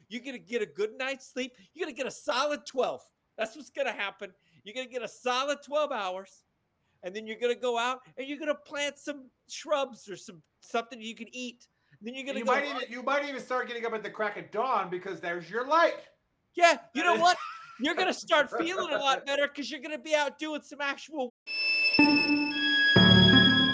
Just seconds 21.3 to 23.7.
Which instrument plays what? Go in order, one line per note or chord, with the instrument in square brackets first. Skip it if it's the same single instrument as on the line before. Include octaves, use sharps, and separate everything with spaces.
[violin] E7
[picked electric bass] D4
[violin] G#6
[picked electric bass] D2 A2 F#3
C4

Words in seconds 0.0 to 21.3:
You're gonna get a good night's sleep. You're gonna get a solid 12. That's what's gonna happen. You're gonna get a solid 12 hours, and then you're gonna go out and you're gonna plant some shrubs or some something you can eat. Then you're gonna You go. might even you might even start getting up at the crack of dawn because there's your light. Yeah, you know what? You're gonna start feeling a lot better because you're gonna be out doing some actual